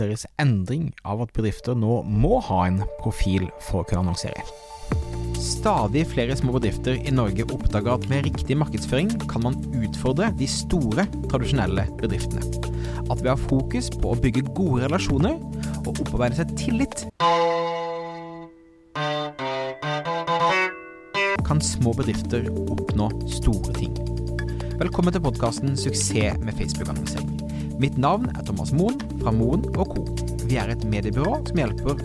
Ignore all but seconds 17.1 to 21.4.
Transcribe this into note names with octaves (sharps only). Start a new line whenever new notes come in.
E3
D3
C3
D3
E3
E3
E3
F#3
G3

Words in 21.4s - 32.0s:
kan små bedrifter oppnå store ting. Velkommen til podkasten 'Suksess med Facebook-annonsering'. Mitt navn er Thomas Moen fra Moen Co. Vi er et mediebyrå som hjelper